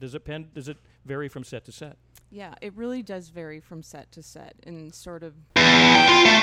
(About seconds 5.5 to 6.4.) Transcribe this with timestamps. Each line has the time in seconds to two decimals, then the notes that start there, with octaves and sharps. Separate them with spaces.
5.57 E2
5.95 G5
6.08 F4
6.25 A3